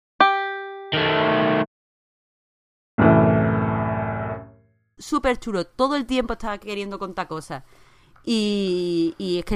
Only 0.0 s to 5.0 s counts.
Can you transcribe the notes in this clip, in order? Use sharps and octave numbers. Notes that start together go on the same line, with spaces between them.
G4
D#3 A3
C2 F#2 A2 E3 A3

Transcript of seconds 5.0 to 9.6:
súper chulo. Todo el tiempo estaba queriendo contar cosas. Y, y es que